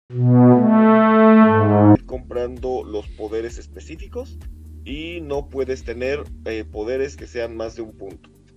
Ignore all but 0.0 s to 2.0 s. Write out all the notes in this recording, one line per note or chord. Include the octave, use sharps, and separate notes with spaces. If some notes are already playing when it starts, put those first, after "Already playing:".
B2
A3
G#2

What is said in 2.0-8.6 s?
ir comprando los poderes específicos y no puedes tener eh, poderes que sean más de un punto.